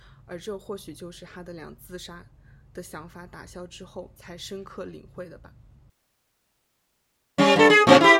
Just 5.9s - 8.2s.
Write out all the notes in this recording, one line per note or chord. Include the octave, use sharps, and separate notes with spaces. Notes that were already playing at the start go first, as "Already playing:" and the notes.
G3 C#4
G2 A4
G#4
A2 C4 C#4
E4 G4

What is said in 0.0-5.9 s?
而这或许就是哈德良自杀的想法打消之后才深刻领会的吧。